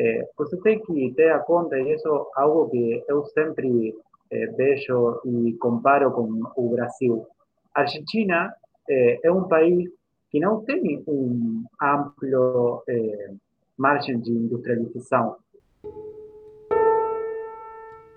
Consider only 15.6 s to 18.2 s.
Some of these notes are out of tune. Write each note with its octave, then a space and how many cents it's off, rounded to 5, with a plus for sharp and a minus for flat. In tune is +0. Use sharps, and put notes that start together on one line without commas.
A4 -45
A4 +15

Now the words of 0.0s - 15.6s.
você tem que ter a conta, e isso é algo que eu sempre eh, vejo e comparo com o Brasil. A Argentina eh, é um país que não tem um amplo eh, margem de industrialização.